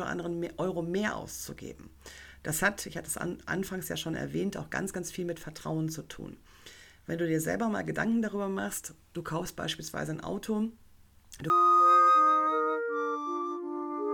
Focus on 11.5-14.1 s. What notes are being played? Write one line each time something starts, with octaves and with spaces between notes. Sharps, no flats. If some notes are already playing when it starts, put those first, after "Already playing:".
Already playing: F4 D#6
C5
D#4
A#4
D4 D6
F4
D4
G#4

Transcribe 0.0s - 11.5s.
oder anderen Euro mehr auszugeben. Das hat, ich hatte es an, anfangs ja schon erwähnt, auch ganz, ganz viel mit Vertrauen zu tun. Wenn du dir selber mal Gedanken darüber machst, du kaufst beispielsweise ein Auto, Du